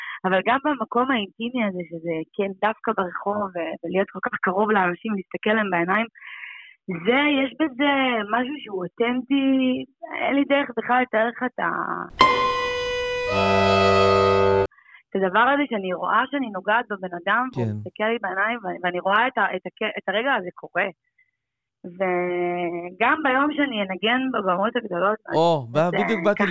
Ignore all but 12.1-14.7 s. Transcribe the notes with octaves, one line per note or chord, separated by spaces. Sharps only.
B4 C6
G2 D#5 E5